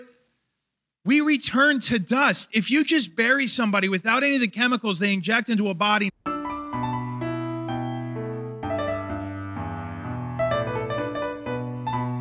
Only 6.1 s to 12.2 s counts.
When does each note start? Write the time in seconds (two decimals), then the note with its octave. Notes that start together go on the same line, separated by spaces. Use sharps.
6.26 D4 E6
6.45 B5
6.50 D6
6.73 B2 B5
6.83 A5
6.93 B5
7.21 E4
7.68 B2 G5
8.16 A3
8.63 G2 G5
8.70 E5
8.79 D5
8.88 E5
9.10 G2
9.56 E2
10.03 B2
10.39 E5
10.51 A2 D5
10.67 B4
10.75 A4
10.90 D5
10.98 D4 B4
11.15 D5
11.22 B4
11.46 B2 B4
11.87 A5
11.93 B2 B5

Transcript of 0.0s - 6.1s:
We return to dust. If you just bury somebody without any of the chemicals they inject into a body